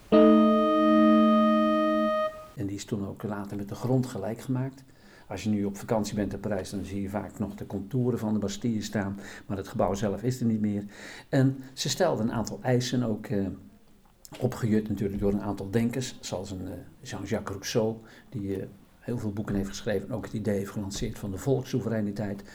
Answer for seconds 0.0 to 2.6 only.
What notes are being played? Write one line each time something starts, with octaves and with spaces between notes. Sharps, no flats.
A3 D#4 D#5